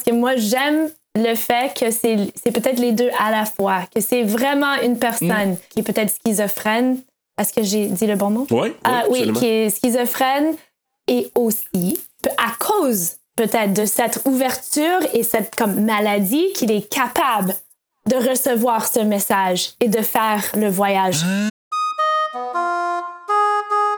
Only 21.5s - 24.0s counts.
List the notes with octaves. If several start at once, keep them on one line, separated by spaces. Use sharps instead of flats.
D#6
D#5
B3
F4
G#4
G#4